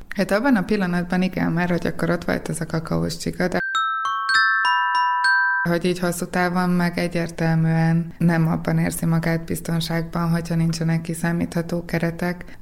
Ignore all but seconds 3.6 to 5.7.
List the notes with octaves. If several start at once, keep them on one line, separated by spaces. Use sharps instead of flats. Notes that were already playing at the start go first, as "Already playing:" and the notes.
Already playing: G6
E6
C#6
G6
E6 A6
B5
B5
G6